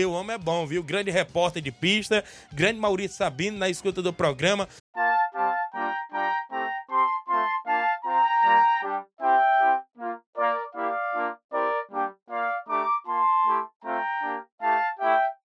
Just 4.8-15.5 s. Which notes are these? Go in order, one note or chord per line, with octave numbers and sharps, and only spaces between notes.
A#3 F4 F5 A5
G3 C4 G4 F5 A5
G3 A#3 D4 F4 G5 A#5
G3 D4 F4 G5 A#5
A3 C4 E4 G4 G5 A#5
C4 G4 A5 C6
A3 C4 F4 A5 C6
A#3 D4 F4 F5 A5
C4 F4 G5 A#5
G3 A#3 F4
G3 D4 G4
C4 E4 G4 E5 G5
C4 E4 G4
A#3 F4
A#3 F4 A#4 D5
A#3 E4 G4 D5 F5
A#3 D4 F4
C4 E4 G4 A#4 D5
G3 A#3 D4 G4
A#3 F4 D5 F5
A3 D4 G4 A#5 D6
A#3 F4 A5 C6
A3 E4 G4
A3 C4 F4 G5 A#5
A#3 D4 G4
A3 E4 G4 F5 A5
A3 E4 G4 E5 G5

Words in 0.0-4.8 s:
O homem é bom, viu? Grande repórter de pista, grande Maurício Sabino na escuta do programa.